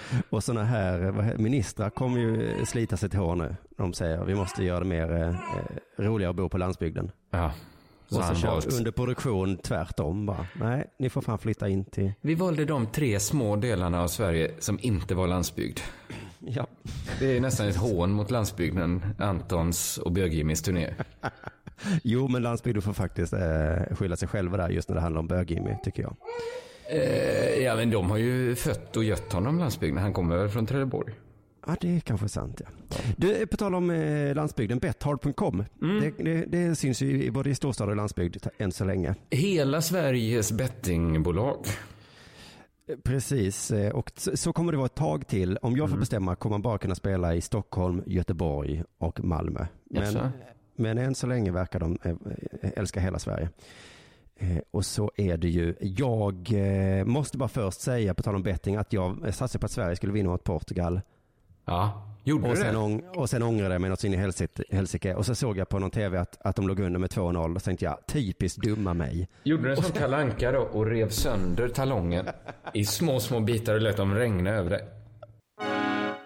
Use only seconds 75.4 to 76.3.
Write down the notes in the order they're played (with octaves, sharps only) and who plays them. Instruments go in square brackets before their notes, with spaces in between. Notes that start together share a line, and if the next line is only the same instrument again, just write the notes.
[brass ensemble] G#2 B2 [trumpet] G#3 [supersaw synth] C#4 F#5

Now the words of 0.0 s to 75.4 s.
Och sådana här ministrar kommer ju slita till hår nu. De säger vi måste göra det mer eh, eh, roligare att bo på landsbygden. Ja. Så Och så kör valt. under produktion tvärtom bara. Nej, ni får fan flytta in till... Vi valde de tre små delarna av Sverige som inte var landsbygd. Ja, Det är nästan ett hån mot landsbygden, Antons och Bög-Jimmys turné. jo men landsbygden får faktiskt eh, skylla sig själva där just när det handlar om bög tycker jag. Eh, ja, men de har ju fött och gött honom, landsbygden. Han kommer väl från Trelleborg? Ja, det är kanske sant. Ja. Du, på tal om eh, landsbygden, betthard.com. Det, det, det syns ju i både i storstad och landsbygd än så länge. Hela Sveriges bettingbolag. Eh, Precis, eh, och så, kommer det vara ett tag till. Om jag får bestämma kommer man bara kunna spela i Stockholm, Göteborg och Malmö. Men, Jaså? Men än så länge verkar de eh, eh, älska hela Sverige. Eh, Och så är det ju, jag måste bara först säga på tal om betting att jag satsade på att Sverige skulle vinna mot Portugal. Ja, gjorde Och du sen, det? ång, och sen ångrade jag mig något så in i helsike. Och så såg jag på någon tv att, att de låg under med 2-0. Och så tänkte jag, typiskt dumma mig. Gjorde du en sån kalanka då och rev sönder talongen i små, små bitar och lät dem regna över dig?